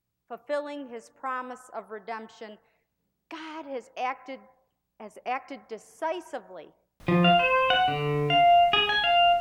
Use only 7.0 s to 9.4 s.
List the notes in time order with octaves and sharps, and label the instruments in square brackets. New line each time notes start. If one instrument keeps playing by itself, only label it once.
[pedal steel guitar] F3
F5
C5
F#5
D3
F5
G#4
G#5
F5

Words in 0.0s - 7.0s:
fulfilling his promise of redemption. God has acted, has acted decisively